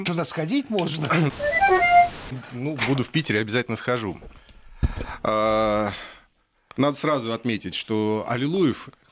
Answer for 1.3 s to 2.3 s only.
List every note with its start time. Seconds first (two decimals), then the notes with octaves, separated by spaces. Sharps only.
1.40 D5
1.50 E5
1.59 G5
1.69 F#4
1.79 F5